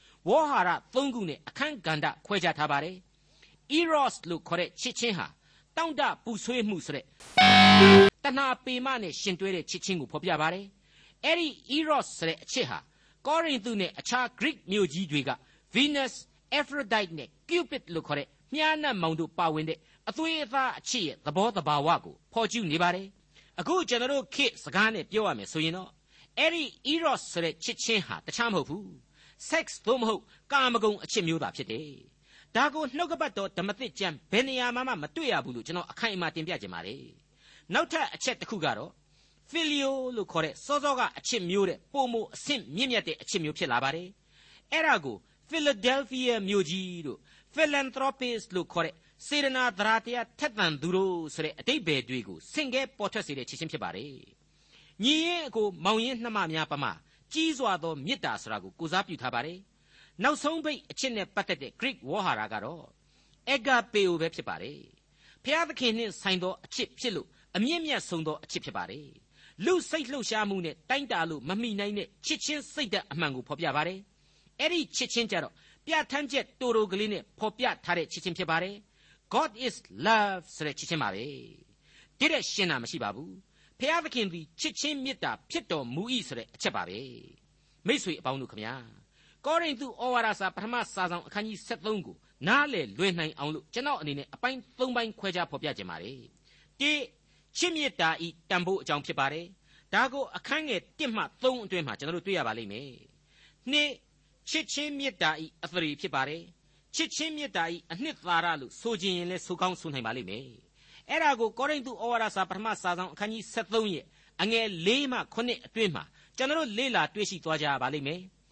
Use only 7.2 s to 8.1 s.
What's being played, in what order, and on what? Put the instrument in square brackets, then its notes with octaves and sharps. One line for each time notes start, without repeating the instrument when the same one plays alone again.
[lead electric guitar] G2 F#5
[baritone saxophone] G4